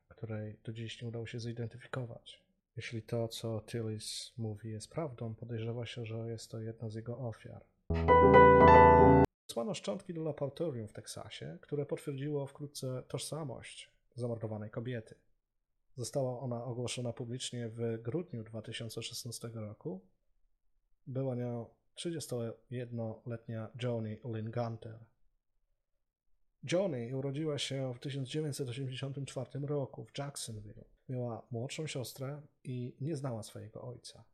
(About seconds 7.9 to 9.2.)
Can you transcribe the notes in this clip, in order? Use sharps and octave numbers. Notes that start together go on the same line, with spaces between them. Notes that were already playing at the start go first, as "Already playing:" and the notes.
Already playing: E2
B4 B5
C#3 G3
B4 B5
E2 B5
A5
B4 B5
C#3 G3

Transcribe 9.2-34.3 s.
Wysłano szczątki do laboratorium w Teksasie, które potwierdziło wkrótce tożsamość zamordowanej kobiety. Została ona ogłoszona publicznie w grudniu 2016 roku. Była nią 31-letnia Joni Lynn Gunter. Joni urodziła się w 1984 roku w Jacksonville. Miała młodszą siostrę i nie znała swojego ojca.